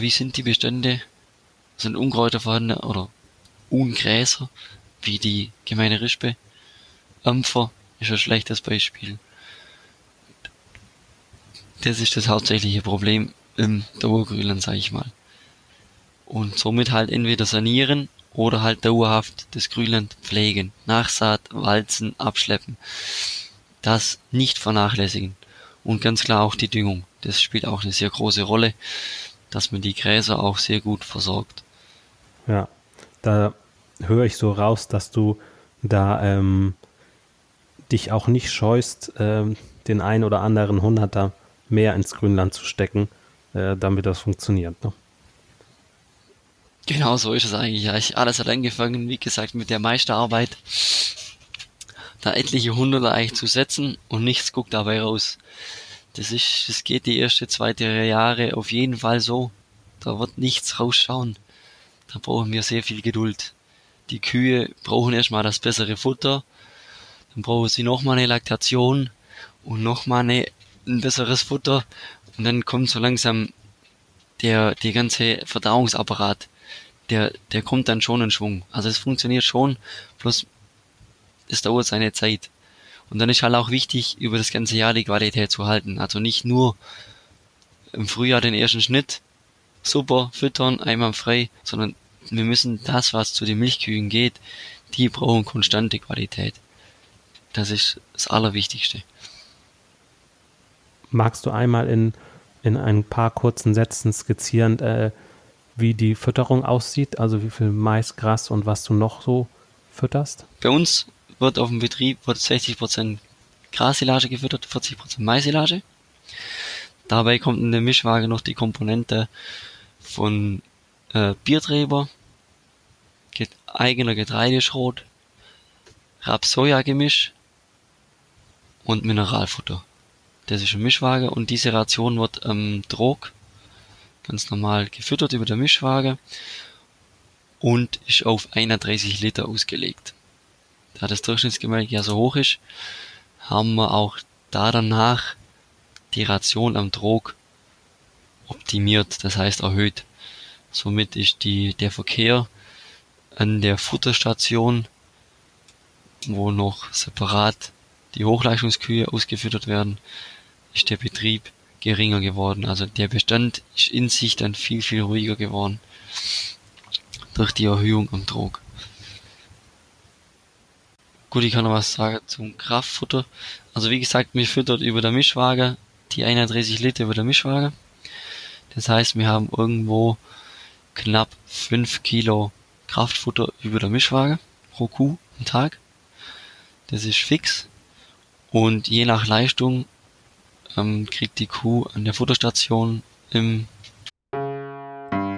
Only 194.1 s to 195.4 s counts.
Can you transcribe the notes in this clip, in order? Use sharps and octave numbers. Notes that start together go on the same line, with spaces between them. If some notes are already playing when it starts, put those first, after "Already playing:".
C#3
G2